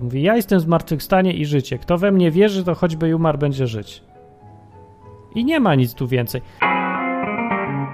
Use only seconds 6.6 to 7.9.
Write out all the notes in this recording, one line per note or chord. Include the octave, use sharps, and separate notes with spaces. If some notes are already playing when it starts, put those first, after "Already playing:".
F#3 C4 E4 F#4 G#4 B4
C4 F4
G3 G#3
A#3
G3 A3 A#3 G4 A#4
C#3